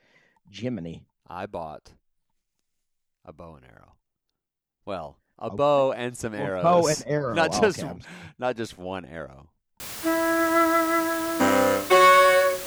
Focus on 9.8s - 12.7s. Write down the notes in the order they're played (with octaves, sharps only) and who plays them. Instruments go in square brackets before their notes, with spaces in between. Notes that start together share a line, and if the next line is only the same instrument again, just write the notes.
[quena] E4
[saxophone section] G2 C4
[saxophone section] F#4 [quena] C#5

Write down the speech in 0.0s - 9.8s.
Jiminy. I bought a bow and arrow. Well, a bow and some arrows. bow and arrow. Not just Okay, not just one arrow.